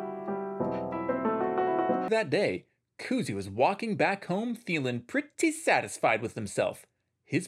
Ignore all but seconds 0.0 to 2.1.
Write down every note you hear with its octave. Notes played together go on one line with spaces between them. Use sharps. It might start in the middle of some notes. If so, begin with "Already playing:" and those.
Already playing: G3 E4 F#4 G4
G3 G4
E2 B2 F#3 C4 E4
E4 E5
C4 C5
A3 A4
F#4
F#4
E4
F#4
F#3 C4 D#4